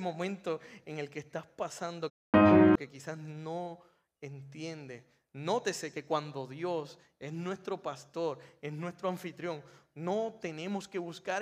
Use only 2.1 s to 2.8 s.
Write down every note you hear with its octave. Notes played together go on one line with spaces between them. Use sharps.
G#2 D#4
F#3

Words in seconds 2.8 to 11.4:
que quizás no entiendes. Nótese que cuando Dios es nuestro pastor, es nuestro anfitrión, no tenemos que buscar